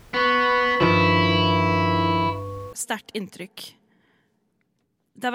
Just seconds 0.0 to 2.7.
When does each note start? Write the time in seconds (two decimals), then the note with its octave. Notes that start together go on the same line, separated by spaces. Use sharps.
0.14 B3 B4 C#6
0.80 G2 D#3 F3 E4